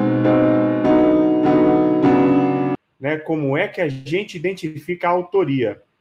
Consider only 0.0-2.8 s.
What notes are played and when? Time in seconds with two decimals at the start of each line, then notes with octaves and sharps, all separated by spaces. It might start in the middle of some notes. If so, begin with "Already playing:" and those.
Already playing: B2 G#3 C4 D#4
0.24 B2 G#3 C4 D#4
0.84 D3 F#3 B3 D#4
1.43 D3 F#3 B3 D#4
2.03 C#3 F#3 B3 D4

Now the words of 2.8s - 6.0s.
né, como é que a gente identifica a autoria.